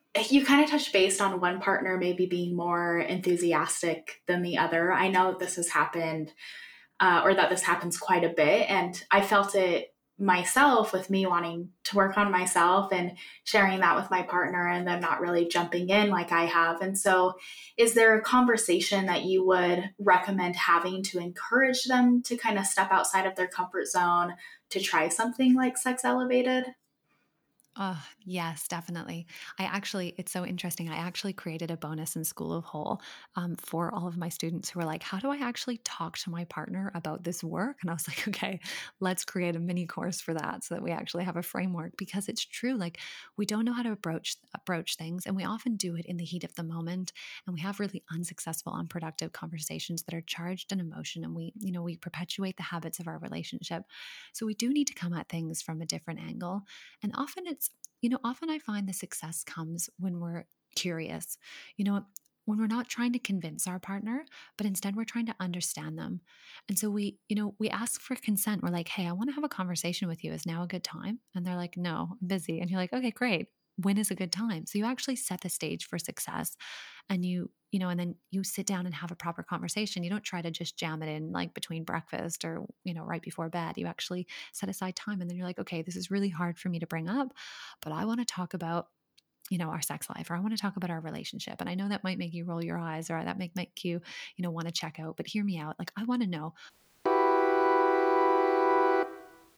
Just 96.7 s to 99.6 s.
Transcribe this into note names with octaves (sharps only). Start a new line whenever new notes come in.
E4 F#4 G4 B4